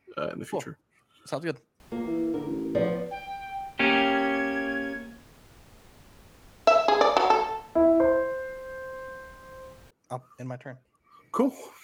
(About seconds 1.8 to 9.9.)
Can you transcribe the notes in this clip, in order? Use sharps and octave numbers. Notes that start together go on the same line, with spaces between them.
A#2 A#3
E3
D3 A#4
A1
F3 B3 D5
G5
A#3 C#4 G4 G#6
E5
G#4
D5
F#3
A4
E4
C5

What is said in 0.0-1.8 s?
uh, in the Cool. future. Sounds good.